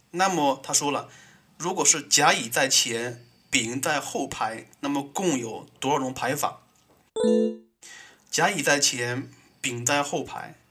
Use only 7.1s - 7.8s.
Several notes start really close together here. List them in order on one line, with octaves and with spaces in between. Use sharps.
A4 B4 A3 F4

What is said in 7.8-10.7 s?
甲乙在前，丙在后排。